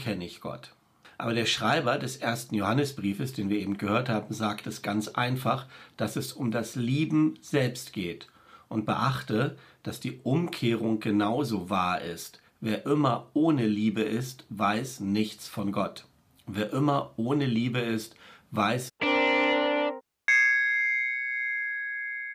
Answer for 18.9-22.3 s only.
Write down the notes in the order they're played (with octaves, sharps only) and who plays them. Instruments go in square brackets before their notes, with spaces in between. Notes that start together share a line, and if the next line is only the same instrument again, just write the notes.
[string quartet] C4 A#4 [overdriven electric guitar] D4
[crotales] G#6 C7 C#7